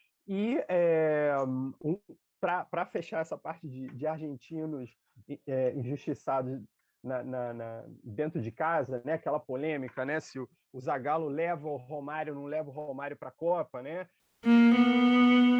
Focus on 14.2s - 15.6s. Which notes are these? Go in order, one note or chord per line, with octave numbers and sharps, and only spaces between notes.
A#3
B3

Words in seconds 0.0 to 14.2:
E é, um, para fechar essa parte de, de argentinos injustiçados na, na, na, dentro de casa, né? Aquela polêmica, né? Se o, o Zagallo leva o Romário, não leva o Romário para a Copa, né?